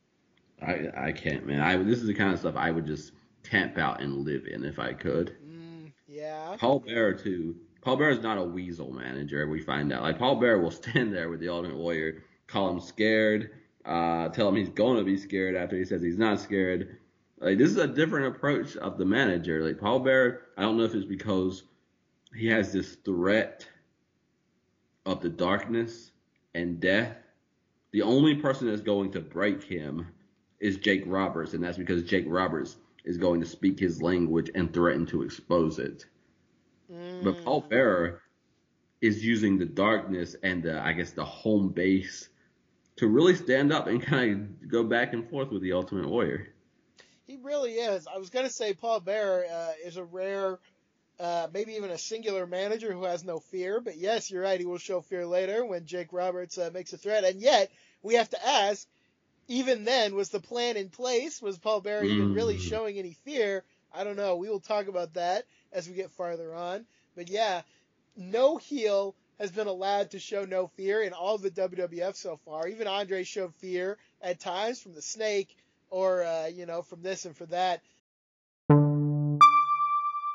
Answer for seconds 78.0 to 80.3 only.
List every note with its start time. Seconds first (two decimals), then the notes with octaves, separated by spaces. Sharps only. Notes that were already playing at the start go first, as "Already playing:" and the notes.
78.70 D3
79.41 D6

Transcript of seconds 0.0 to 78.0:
I I can't, man. I this is the kind of stuff I would just camp out and live in if I could. Mm, yeah. Paul Bearer too. Paul Bearer is not a weasel manager. We find out. Like Paul Bearer will stand there with the Ultimate Warrior, call him scared, uh, tell him he's going to be scared after he says he's not scared. Like this is a different approach of the manager. Like Paul Bearer, I don't know if it's because he has this threat of the darkness and death. The only person that's going to break him is Jake Roberts, and that's because Jake Roberts is going to speak his language and threaten to expose it. Mm. But Paul Bearer is using the darkness and the, I guess the home base to really stand up and kind of go back and forth with the Ultimate Warrior. He really is. I was gonna say Paul Bearer uh, is a rare, uh, maybe even a singular manager who has no fear. But yes, you're right. He will show fear later when Jake Roberts uh, makes a threat. And yet we have to ask, even then, was the plan in place? Was Paul Bearer mm. even really mm. showing any fear? I don't know. We will talk about that as we get farther on. But yeah, no heel has been allowed to show no fear in all of the WWF so far. Even Andre showed fear at times from the snake or, uh, you know, from this and for that.